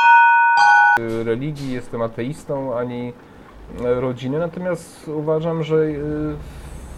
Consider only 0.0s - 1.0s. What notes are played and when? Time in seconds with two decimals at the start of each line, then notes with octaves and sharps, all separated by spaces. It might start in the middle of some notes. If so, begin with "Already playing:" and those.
Already playing: A#5 C#6 F#6 D#7
0.57 G#5 C#6 F#6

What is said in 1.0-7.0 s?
religii, jestem ateistą, ani rodziny, natomiast uważam, że e,